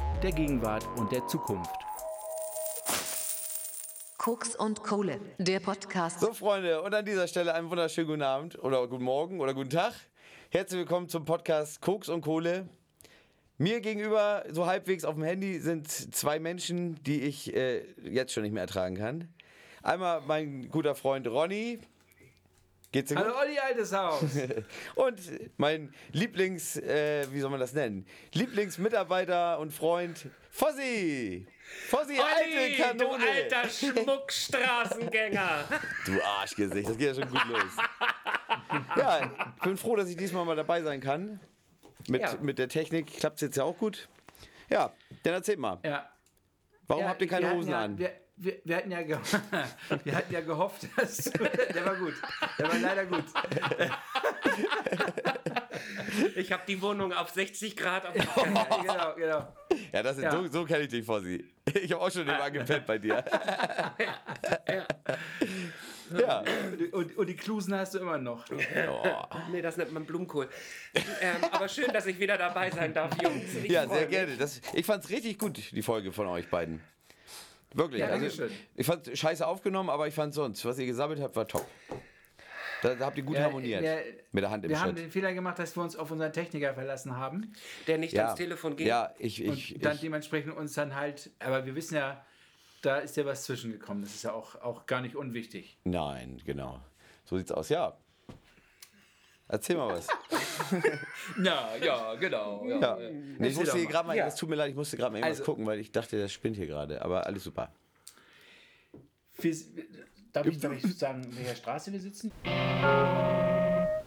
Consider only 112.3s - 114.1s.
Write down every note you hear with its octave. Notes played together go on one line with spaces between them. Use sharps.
C3 F3 F#3 F4 D5
G#4 C#5 A5 F6
D#5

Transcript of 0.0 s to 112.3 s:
der Gegenwart und der Zukunft. Koks und Kohle, der Podcast. So, Freunde, und an dieser Stelle einen wunderschönen guten Abend oder guten Morgen oder guten Tag. Herzlich willkommen zum Podcast Koks und Kohle. Mir gegenüber, so halbwegs auf dem Handy, sind zwei Menschen, die ich äh, jetzt schon nicht mehr ertragen kann. Einmal mein guter Freund Ronny. Geht's dir gut? Hallo Olli, altes Haus. Und mein Lieblings, äh, wie soll man das nennen? Lieblingsmitarbeiter und Freund Fossi. Fossi, alte du Kanone. alter Schmuckstraßengänger. Du Arschgesicht, das geht ja schon gut los. Ja, ich bin froh, dass ich diesmal mal dabei sein kann. Mit, Ja. mit der Technik klappt es jetzt ja auch gut. Ja, dann erzählt mal. Ja. Warum ja, habt ihr keine Hosen ja, an? Wir, wir, hatten ja wir hatten ja gehofft, dass. Der war gut. Der war leider gut. Ich habe die Wohnung auf 60 Grad auf genau, genau. ja, das ist, Ja. So, so kenne ich dich, Fossi. Ich habe auch schon immer gepennt bei dir. ja. Und, und die Klusen hast du immer noch. Oh. Nee, das nennt man Blumenkohl. ähm, aber schön, dass ich wieder dabei sein darf, Jungs. Ich Ja, sehr mich. gerne. Das, ich fand es richtig gut, die Folge von euch beiden. Wirklich. Ja, also, ich fand scheiße aufgenommen, aber ich fand sonst, was ihr gesammelt habt, war top. Da, da habt ihr gut Ja, harmoniert. wir- mit der Hand im Wir haben Schritt. den Fehler gemacht, dass wir uns auf unseren Techniker verlassen haben. Der nicht ja. ans Telefon geht. Ja, ich, Und ich, dann ich dementsprechend uns dann halt. Aber wir wissen ja, da ist ja was zwischengekommen. Das ist ja auch, auch gar nicht unwichtig. Nein, genau. So sieht's aus. Ja. Erzähl mal was. Ja, ja, genau. Ja. Nee, ich musste hier mal. gerade mal, Ja. es tut mir leid, ich musste gerade mal irgendwas Also- gucken, weil ich dachte, das spinnt hier gerade. Aber alles super. Wir, darf, ich, darf ich sagen, in welcher Straße wir sitzen?